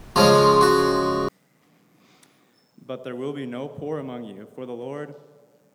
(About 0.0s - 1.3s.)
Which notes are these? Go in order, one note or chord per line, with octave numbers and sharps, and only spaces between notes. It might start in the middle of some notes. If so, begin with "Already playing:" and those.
C#3 F3 G#3 F4
F#4